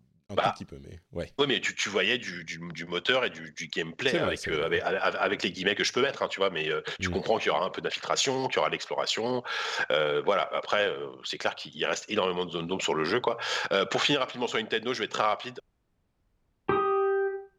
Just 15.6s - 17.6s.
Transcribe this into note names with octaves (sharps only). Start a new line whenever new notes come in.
G4 D#6